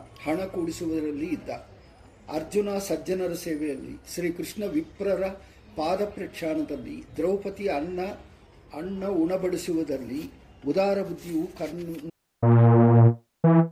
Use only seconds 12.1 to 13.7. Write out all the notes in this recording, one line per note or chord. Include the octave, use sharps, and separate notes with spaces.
A#2
E3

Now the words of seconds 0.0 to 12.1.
ಹಣ ಕೂಡಿಸುವುದರಲ್ಲಿ ಇದ್ದ. ಅರ್ಜುನ ಸಜ್ಜನರ ಸೇವೆಯಲ್ಲಿ ಶ್ರೀಕೃಷ್ಣ ವಿಪ್ರರ ಪಾದ ಪ್ರಕ್ಷಾಣದಲ್ಲಿ ದ್ರೌಪದಿ ಅನ್ನ ಅನ್ನ ಉಣಬಡಿಸುವುದರಲ್ಲಿ ಉದಾರ ಬುದ್ಧಿಯು ಕರ್ಣ,